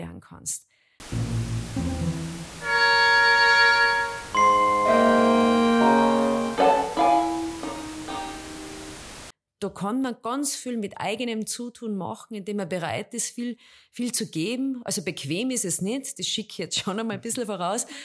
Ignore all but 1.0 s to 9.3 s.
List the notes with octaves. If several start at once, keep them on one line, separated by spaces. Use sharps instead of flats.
A1 A#2
E1 E2 C4
E3
A#4 C#5
G#2 C6 C7
A#3 D#5 E5 G5
C#3 F#4 D#5 A#5
A4 B4 D5 F#5 A5
E4 F5 G#5
D#4
D#4 G4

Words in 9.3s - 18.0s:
Da kann man ganz viel mit eigenem Zutun machen, indem man bereit ist, viel, viel zu geben. Also bequem ist es nicht, das schicke ich jetzt schon einmal ein bisschen voraus,